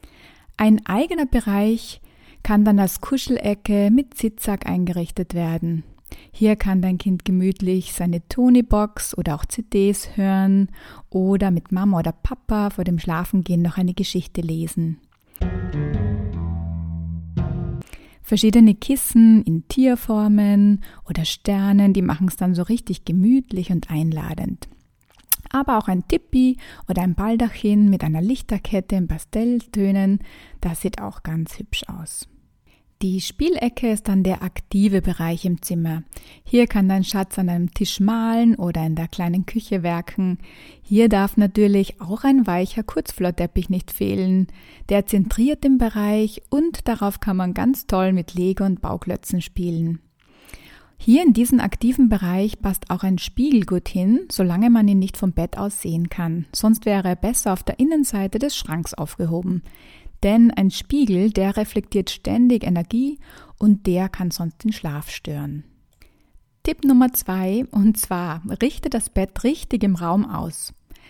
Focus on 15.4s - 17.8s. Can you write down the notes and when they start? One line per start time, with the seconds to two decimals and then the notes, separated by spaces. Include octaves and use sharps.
15.41 G1 D#2 F3 F#3
15.72 D1 D2 D3
15.94 G1 E2 G2 G#3
16.33 E2
17.37 G1 D#2 C3 F3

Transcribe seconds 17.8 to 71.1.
Verschiedene Kissen in Tierformen oder Sternen, die machen es dann so richtig gemütlich und einladend aber auch ein Tippi oder ein Baldachin mit einer Lichterkette in Pastelltönen, das sieht auch ganz hübsch aus. Die Spielecke ist dann der aktive Bereich im Zimmer. Hier kann dein Schatz an einem Tisch malen oder in der kleinen Küche werken. Hier darf natürlich auch ein weicher Kurzflorteppich nicht fehlen. Der zentriert den Bereich und darauf kann man ganz toll mit Lego und Bauklötzen spielen. Hier in diesen aktiven Bereich passt auch ein Spiegel gut hin, solange man ihn nicht vom Bett aus sehen kann. Sonst wäre er besser auf der Innenseite des Schranks aufgehoben. Denn ein Spiegel, der reflektiert ständig Energie und der kann sonst den Schlaf stören. Tipp Nummer zwei, und zwar richte das Bett richtig im Raum aus.